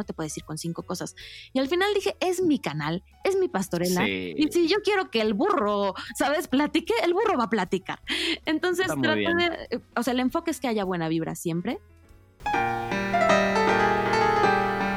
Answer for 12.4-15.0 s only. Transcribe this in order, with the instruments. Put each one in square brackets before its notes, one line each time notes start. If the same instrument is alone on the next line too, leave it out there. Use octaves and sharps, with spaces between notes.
[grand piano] G#5
A#2 G5
G3
F5
E5
G3 D#5
A4
A#2 G4
G#4
A#2 G#4
A4
G#4
G#4
G3 G4
G3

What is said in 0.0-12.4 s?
te puedes ir con cinco cosas. Y al final dije, es mi canal, es mi pastorela. Y si yo quiero que el burro, ¿sabes? Platique, el burro va a platicar. Entonces, de, o sea, el enfoque es que haya buena vibra siempre.